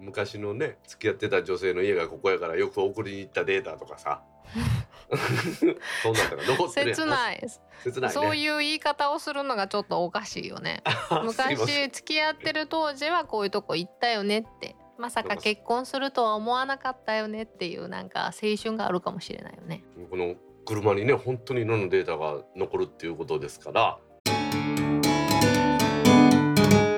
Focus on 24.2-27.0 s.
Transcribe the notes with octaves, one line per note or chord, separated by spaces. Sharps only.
D2 A3 C#4
D3
D2
D2 C#4 E4
D2 C#4
B3 D4
D2
D2 A3 C#4
D3 G#3 B3
D3
D2 G#3
F#3
G#3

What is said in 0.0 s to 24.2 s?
昔のね付き合ってた女性の家がここやからよく送りに行ったデータとかさ。そんなんとか残ってる切ない。切ないね。そういう言い方をするのがちょっとおかしいよね。昔付き合ってる当時はこういうとこ行ったよねって。まさか結婚するとは思わなかったよねっていうなんか青春があるかもしれないよね。この車にね本当にいろんなデータが残るっていうことですから